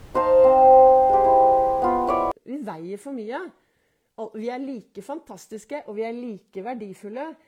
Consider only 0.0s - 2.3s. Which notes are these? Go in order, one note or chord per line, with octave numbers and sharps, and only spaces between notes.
D#4 C5 F5 A5
C4
G#3 G4
E4
B3 F4
E4 C#5 D5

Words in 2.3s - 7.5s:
Vi veier for mye. Vi er like fantastiske og vi er like verdifulle,